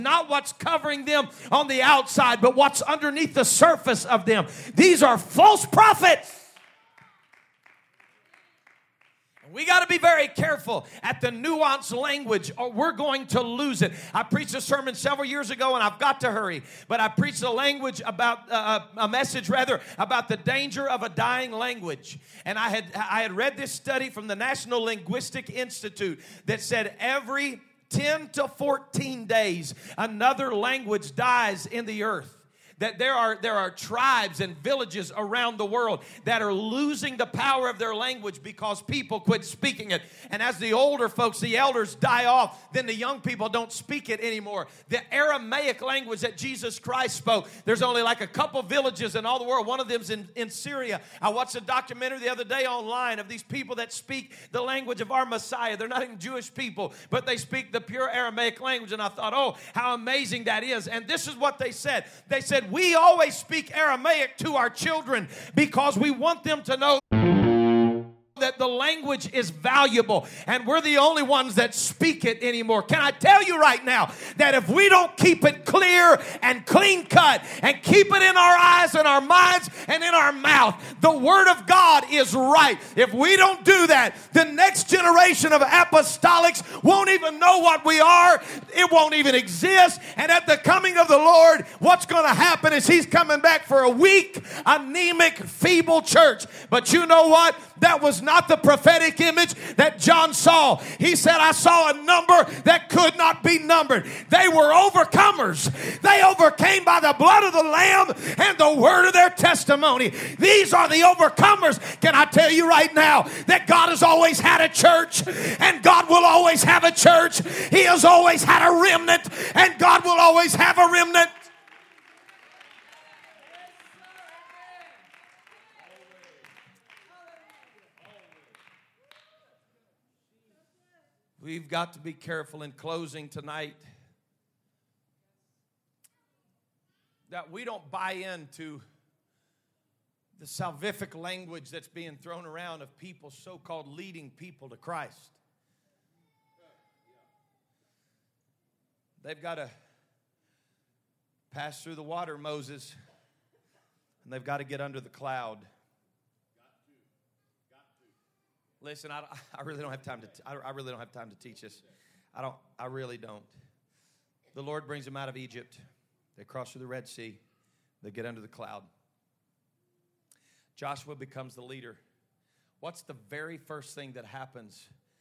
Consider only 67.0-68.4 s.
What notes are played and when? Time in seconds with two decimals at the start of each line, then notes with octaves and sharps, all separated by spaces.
67.12 A2
67.22 F3
67.32 G2
67.42 A#2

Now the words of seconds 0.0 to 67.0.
not what's covering them on the outside, but what's underneath the surface of them. These are false prophets. We got to be very careful at the nuanced language or we're going to lose it. I preached a sermon several years ago and I've got to hurry, but I preached a language about uh, uh, a message rather about the danger of a dying language. And I had I had read this study from the National Linguistic Institute that said every 10 to 14 days, another language dies in the earth that there are there are tribes and villages around the world that are losing the power of their language because people quit speaking it. And as the older folks the elders die off then the young people don't speak it anymore. The aramaic language that jesus christ spoke there's only like a couple villages in all the world. One of them's in, in syria. I watched a documentary the other day online of these people that speak the language of our messiah. They're not even jewish people but they speak the pure aramaic language. And i thought oh how amazing that is. And this is what they said. They said we always speak Aramaic to our children because we want them to know